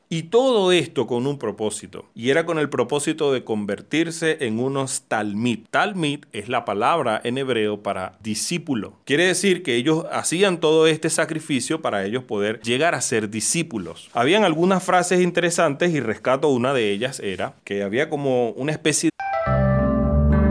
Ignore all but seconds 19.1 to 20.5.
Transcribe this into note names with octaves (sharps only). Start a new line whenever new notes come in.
G5
E5
C2 D5
C3 A3
D2
D3 G3